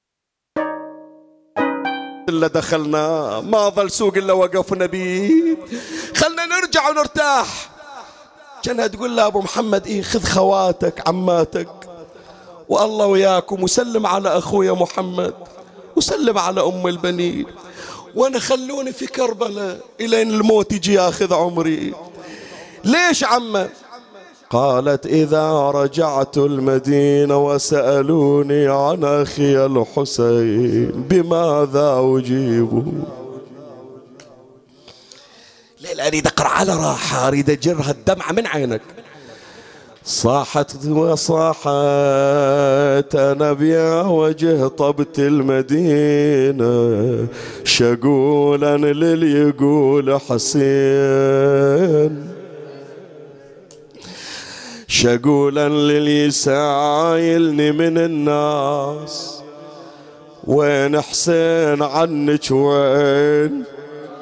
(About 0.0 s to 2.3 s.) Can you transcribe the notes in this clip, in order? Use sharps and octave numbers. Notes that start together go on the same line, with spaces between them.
D#4 C#5 D5
C#4 D#4 B4 D#5 G#5
G5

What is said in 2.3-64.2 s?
إلا دخلنا ما ظل سوق إلا وقفنا بيه. خلنا نرجع ونرتاح. كانها تقول له أبو محمد إيه خذ خواتك عماتك. والله وياكم وسلم على أخويا محمد وسلم على أم البنين. وأنا خلوني في كربلاء. إلين الموت يجي ياخذ عمري. ليش عمه؟ قالت إذا رجعت المدينة وسألوني عن أخي الحسين بماذا أجيبه ليلة أريد أقرأ على راحة أريد أجرها الدمعة من عينك. صاحت وصاحت أنا بيا وجه طبت المدينة شقولا للي يقول حسين. شقولا للي سايلني من الناس وين حسين عنك وين؟